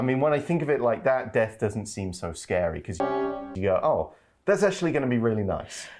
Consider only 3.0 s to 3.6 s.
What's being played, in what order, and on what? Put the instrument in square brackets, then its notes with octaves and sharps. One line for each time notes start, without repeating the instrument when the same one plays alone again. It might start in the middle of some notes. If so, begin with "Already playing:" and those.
Already playing: [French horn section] C3 G3 C#4 G4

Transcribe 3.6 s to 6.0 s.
you go, oh, that's actually going to be really nice.